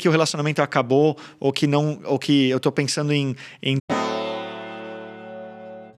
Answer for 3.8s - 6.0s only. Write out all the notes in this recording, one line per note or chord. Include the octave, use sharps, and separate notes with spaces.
A2 F#3 A3 C4 D#5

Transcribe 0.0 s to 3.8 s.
que o relacionamento acabou ou que não, ou que eu estou pensando em, em